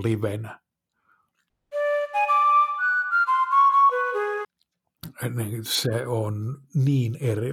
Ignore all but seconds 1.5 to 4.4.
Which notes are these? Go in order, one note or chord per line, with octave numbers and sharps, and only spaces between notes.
D5
G#5
D6
F#6
F6
C6
C#6
C#6
B4
G#4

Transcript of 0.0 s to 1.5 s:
livenä.